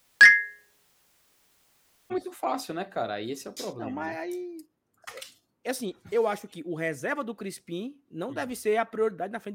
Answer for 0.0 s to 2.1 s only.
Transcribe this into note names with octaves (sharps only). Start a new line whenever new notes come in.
G#6 A#6 C7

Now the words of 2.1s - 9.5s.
muito fácil, né, cara? Aí esse é o problema. Não, mas aí. É assim, eu acho que o reserva do Crispim não hum. deve ser a prioridade na frente